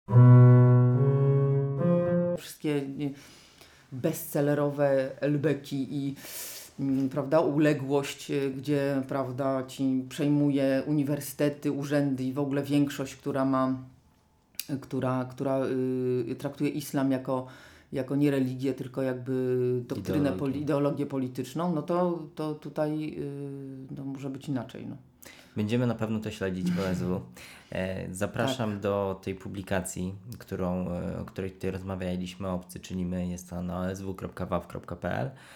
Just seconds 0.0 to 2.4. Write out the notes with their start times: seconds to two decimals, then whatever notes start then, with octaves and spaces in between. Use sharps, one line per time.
0.10 B2
0.94 C#3
1.79 F3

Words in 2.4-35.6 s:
wszystkie bestsellerowe Elbeki i prawda, uległość, y, gdzie prawda, ci przejmuje uniwersytety, urzędy i w ogóle większość, która ma, która, która y, traktuje islam jako, jako nie religię, tylko jakby doktrynę, Ideologię. poli, ideologię polityczną, no to, to tutaj y, no, może być inaczej. No. Będziemy na pewno to śledzić w OSW. E, Zapraszam Tak. do tej publikacji, którą, e, o której tutaj rozmawialiśmy, obcy czynimy, jest to na osw.waw.pl.